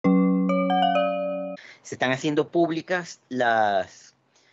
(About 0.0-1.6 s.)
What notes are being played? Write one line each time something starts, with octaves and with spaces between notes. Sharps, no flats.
F#3 C#4 B4
C#5
F#5
F5
D5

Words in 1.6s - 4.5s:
se están haciendo públicas las,